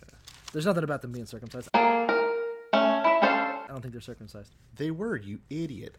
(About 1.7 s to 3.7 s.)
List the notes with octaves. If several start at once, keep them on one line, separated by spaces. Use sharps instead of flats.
A#3 G#4 A4
A#4
A3 C#4
E4 E5
C#4 D4 A4 C5 F5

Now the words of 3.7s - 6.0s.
I don't think they're circumcised. They were, you idiot.